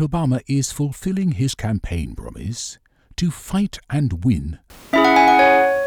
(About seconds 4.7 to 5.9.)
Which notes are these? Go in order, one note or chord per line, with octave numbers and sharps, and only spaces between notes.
C#4 E4 G#4 E5
F#5
G#5
F#5
C#5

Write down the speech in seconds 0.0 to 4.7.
Obama is fulfilling his campaign promise to fight and win